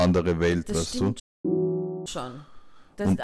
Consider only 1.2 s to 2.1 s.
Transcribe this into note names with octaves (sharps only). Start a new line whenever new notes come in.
E3 F#3